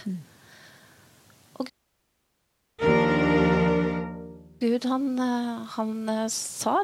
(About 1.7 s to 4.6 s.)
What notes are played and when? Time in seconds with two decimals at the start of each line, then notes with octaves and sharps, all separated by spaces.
2.82 D#2 F3 D4 A#4